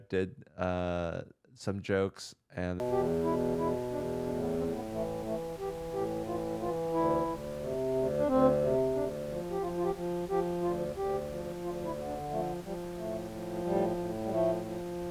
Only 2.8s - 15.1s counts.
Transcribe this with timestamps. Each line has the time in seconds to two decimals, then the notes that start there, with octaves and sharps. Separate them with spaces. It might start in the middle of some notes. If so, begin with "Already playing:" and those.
Already playing: B2
2.91 E2 G4
3.24 B2 E4
3.58 B2 E4
3.91 E2 D4
4.26 A2 D4
4.41 B3
4.58 A2 C4
4.75 B3
4.92 E3 A3
5.25 E3 A3
5.59 E3 G4
5.93 A2 G4
6.26 E3 F4
6.60 E3 F4
6.93 D2 E4
7.28 D2
7.60 C3
7.95 D2
8.17 D4
8.27 D2 C4
8.61 C3
8.94 D2 D4
9.29 F3
9.51 G4
9.62 F3 F4
9.77 F4
9.85 G4
9.95 F3
10.29 F3 G4
10.62 D2 F4
10.96 D2 G4
11.30 F3
11.62 D2 F4
11.85 E4
11.97 D3
12.07 D4
12.31 F3 A3
12.63 F3 G3
12.97 A2 A3
13.31 F3
13.65 A2 G3
13.97 A2
14.24 G3
14.31 F3 A3
14.66 F3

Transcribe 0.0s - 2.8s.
did uh, some jokes, and